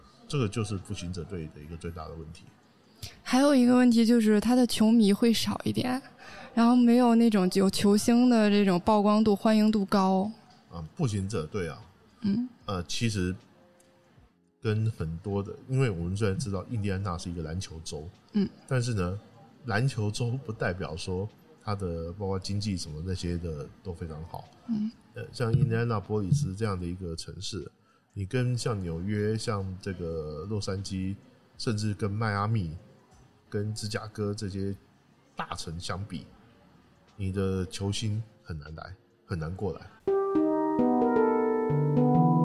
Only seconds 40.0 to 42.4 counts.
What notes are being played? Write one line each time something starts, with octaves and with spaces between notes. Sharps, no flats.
G4
D#4
B3
A#4
A4
D3
B3
E3